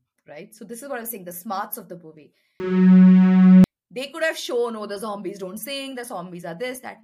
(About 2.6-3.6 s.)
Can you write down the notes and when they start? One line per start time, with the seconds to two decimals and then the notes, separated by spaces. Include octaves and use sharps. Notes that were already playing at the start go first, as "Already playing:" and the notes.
Already playing: F#3